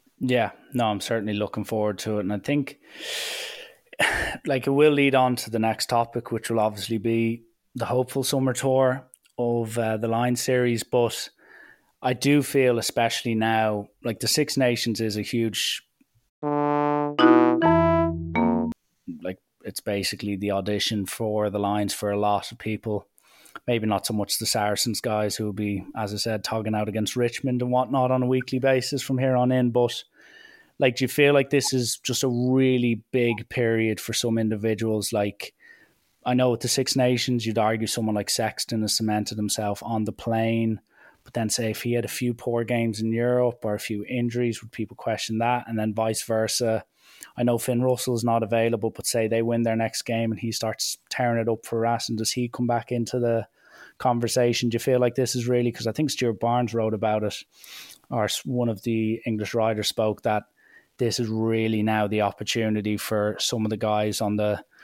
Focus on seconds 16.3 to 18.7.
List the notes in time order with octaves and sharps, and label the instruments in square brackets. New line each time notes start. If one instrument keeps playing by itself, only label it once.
[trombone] D3
[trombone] B2 [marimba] D#4 E4 F#4
[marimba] F2 E3 [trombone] E4
[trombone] F2 [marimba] A#3